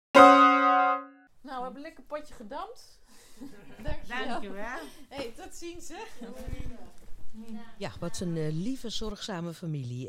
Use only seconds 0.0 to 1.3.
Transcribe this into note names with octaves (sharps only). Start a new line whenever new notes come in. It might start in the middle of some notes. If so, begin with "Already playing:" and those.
C#4 C5 F#5 D#6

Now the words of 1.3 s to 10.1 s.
Nou, we hebben een lekker potje gedampt. Dankjewel. Dankjewel. Hey, tot ziens, hè. Ja, wat een eh, lieve, zorgzame familie.